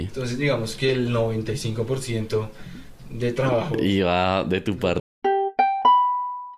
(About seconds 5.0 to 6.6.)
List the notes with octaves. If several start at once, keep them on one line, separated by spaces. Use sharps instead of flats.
G4
G5
B5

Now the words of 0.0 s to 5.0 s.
Entonces digamos que el 95% de trabajo Iba de tu parte.